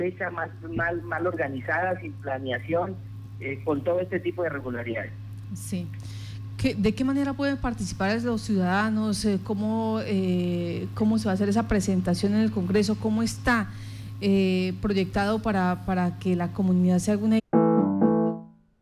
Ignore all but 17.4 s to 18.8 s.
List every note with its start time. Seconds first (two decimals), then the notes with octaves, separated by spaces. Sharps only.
17.53 E3 A3
17.77 G2
18.01 E3 A3